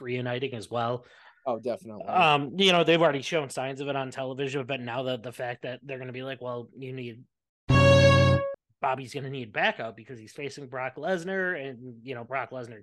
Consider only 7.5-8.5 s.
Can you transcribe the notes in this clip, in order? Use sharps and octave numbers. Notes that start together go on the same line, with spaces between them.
F#2 C3 C#5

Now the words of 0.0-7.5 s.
reuniting as well. Oh, definitely. Um, you know, they've already shown signs of it on television, but now that the fact that they're going to be like, well, you need